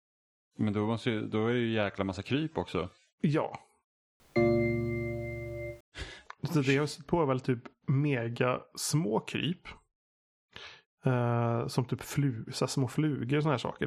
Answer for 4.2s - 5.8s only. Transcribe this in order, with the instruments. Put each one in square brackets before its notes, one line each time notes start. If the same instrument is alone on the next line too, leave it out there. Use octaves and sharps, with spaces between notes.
[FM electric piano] C#2 A#2 F4 D5 C7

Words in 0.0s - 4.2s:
Men då, måste ju, då är det ju jäkla massa kryp också. Ja.